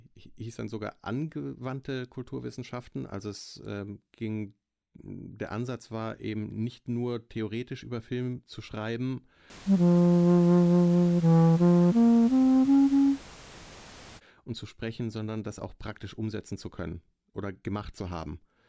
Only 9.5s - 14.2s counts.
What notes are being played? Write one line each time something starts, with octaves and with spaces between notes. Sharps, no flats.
G3
F3
E3
F3
A#3
C4
C#4
C#4